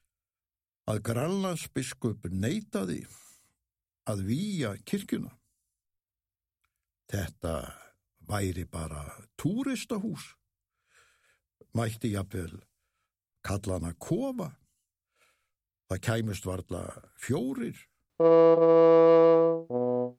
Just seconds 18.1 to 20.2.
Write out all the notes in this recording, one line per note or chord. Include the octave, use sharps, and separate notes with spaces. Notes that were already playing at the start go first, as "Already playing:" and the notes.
E3
E3
B2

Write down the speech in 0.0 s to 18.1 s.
að Grænlandsbiskup neytaði að výja kirkuna. Þetta væri bara túristahús. Mætti jafnvel kallana kofa. Það kæmust varla fjórir